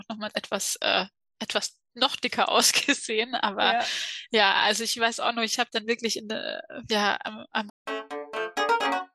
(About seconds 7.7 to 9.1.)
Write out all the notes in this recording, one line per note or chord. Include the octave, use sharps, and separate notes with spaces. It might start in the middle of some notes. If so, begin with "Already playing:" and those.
A3 C#4
D3
F3 A3
D3 G#4
A#4
F#3 A#3 C#4 G#4
F#4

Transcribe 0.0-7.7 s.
auch nochmal etwas, äh, etwas noch dicker ausgesehen. Aber ja, ja also ich weiß auch noch, ich habe dann wirklich in der, ja, am, am